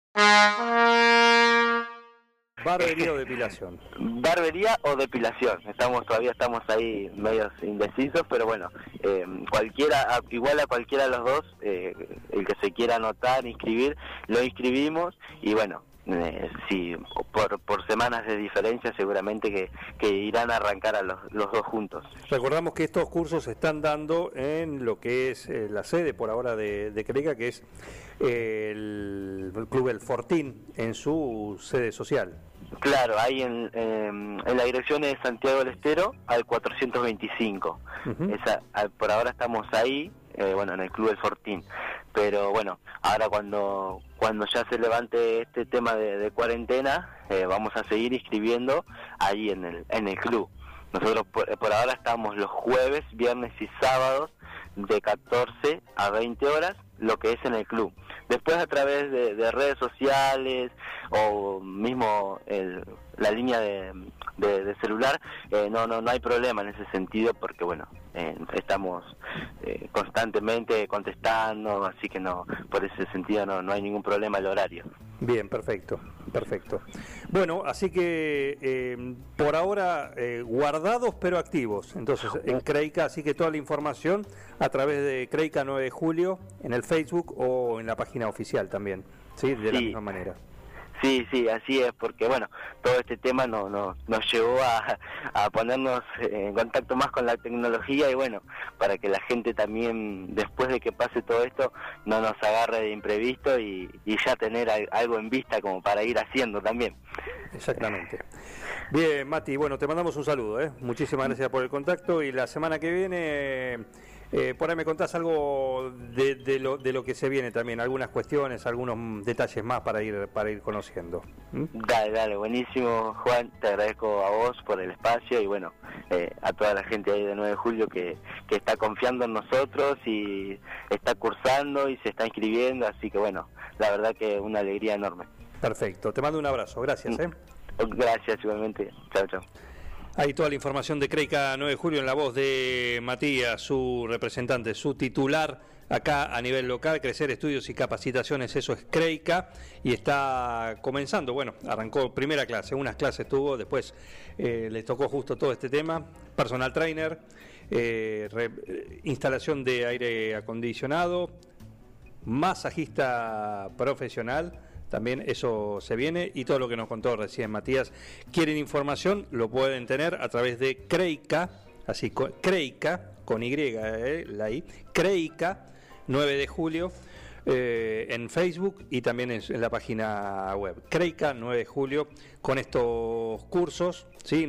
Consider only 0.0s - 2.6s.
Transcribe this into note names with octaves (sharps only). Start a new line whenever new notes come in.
G#3
A#3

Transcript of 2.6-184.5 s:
Barbería o depilación. Barbería o depilación. Estamos todavía estamos ahí medios indecisos, pero bueno, eh, cualquiera, igual a cualquiera de los dos, eh, el que se quiera anotar, inscribir, lo inscribimos y bueno, eh, si por, por semanas de diferencia seguramente que, que irán a arrancar a los, los dos juntos. Recordamos que estos cursos se están dando en lo que es eh, la sede por ahora de, de Creica, que es eh, el, el Club El Fortín, en su sede social. Claro, ahí en, em, en la dirección de Santiago del Estero al 425. Ujú. Esa, por ahora estamos ahí, eh, bueno, en el Club del Fortín. Pero bueno, ahora cuando cuando ya se levante este tema de, de cuarentena, eh, vamos a seguir inscribiendo ahí en el, en el club. Nosotros por, ahora estamos los jueves, viernes y sábados de 14 a 20 horas, lo que es en el club. Después a través de, redes sociales o mismo la línea de, celular, eh, no, no, no hay problema en ese sentido porque bueno, eh, estamos eh, constantemente contestando, así que no, por ese sentido no, no hay ningún problema el horario. Bien, perfecto, perfecto. Bueno, así que eh, por ahora eh, guardados pero activos. Entonces, en Creica, así que toda la información a través de Creica 9 de julio en el Facebook o en la página oficial también, ¿sí? De la misma manera. Sí, sí, así es, porque bueno, todo este tema no, no, nos llevó a, a, ponernos en contacto más con la tecnología y bueno, para que la gente también, después de que pase todo esto, no nos agarre de imprevisto y, y ya tener algo en vista como para ir haciendo también. Exactamente. Bien, Mati, bueno, te mandamos un saludo, ¿eh? muchísimas gracias por el contacto y la semana que viene eh, por ahí me contás algo de, lo, de lo que se viene también, algunas cuestiones, algunos detalles más para ir para ir conociendo. ¿Mm? Dale, dale, buenísimo Juan, te agradezco a vos por el espacio y bueno, eh, a toda la gente ahí de 9 de julio que, que está confiando en nosotros y está cursando y se está inscribiendo, así que bueno, la verdad que una alegría enorme. Perfecto, te mando un abrazo, gracias. ¿eh? Gracias igualmente, chao, chao. Ahí toda la información de Creica 9 de julio en la voz de Matías, su representante, su titular acá a nivel local, Crecer Estudios y Capacitaciones, eso es Creica, y está comenzando, bueno, arrancó primera clase, unas clases tuvo, después eh, les tocó justo todo este tema, personal trainer, eh, instalación de aire acondicionado, masajista profesional, también eso se viene y todo lo que nos contó recién Matías. Quieren información, lo pueden tener a través de Creica, así, Creica, con Y, eh, la I, Creica, 9 de julio. Eh, en Facebook y también en, la página web. Creica, 9 de julio, con estos cursos, ¿sí?